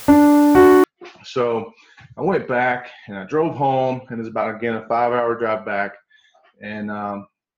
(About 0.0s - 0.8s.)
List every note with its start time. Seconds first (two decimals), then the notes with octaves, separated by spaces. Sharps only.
0.08 D4
0.55 F#4